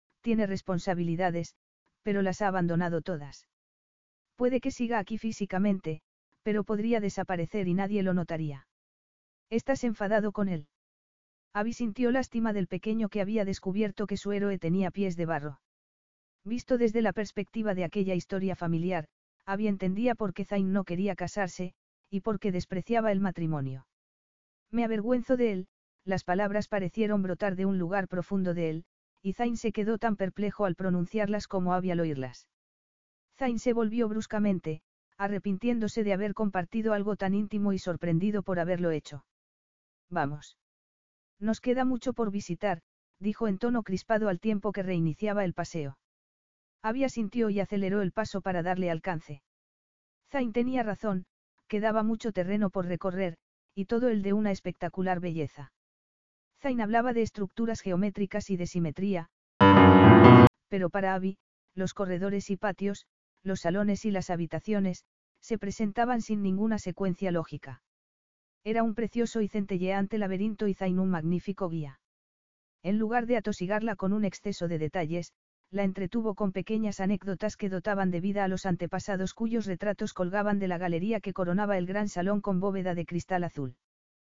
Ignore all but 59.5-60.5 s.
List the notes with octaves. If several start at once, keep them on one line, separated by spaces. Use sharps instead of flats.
G2
G2
F#2
A2
A#2
B2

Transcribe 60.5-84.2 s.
pero para Abby, los corredores y patios, los salones y las habitaciones, se presentaban sin ninguna secuencia lógica. Era un precioso y centelleante laberinto y Zain un magnífico guía. En lugar de atosigarla con un exceso de detalles, la entretuvo con pequeñas anécdotas que dotaban de vida a los antepasados cuyos retratos colgaban de la galería que coronaba el gran salón con bóveda de cristal azul.